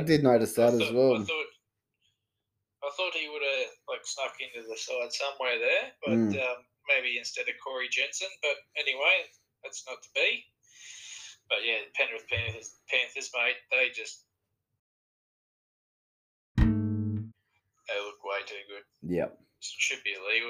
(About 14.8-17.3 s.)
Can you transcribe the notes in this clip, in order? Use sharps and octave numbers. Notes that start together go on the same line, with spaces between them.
G#2 A3